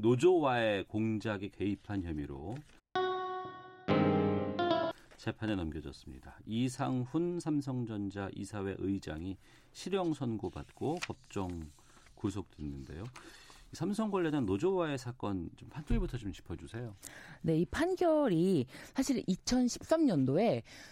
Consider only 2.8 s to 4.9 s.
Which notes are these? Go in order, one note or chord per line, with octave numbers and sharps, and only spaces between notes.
F#4
G2 D#3 G#3 C4
F4
E4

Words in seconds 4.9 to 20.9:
재판에 넘겨졌습니다. 이상훈 삼성전자 이사회 의장이 실형 선고받고 법정 구속됐는데요. 이 삼성 관련한 노조와의 사건 좀 판결부터 좀 짚어주세요. 네, 이 판결이 사실 2013년도에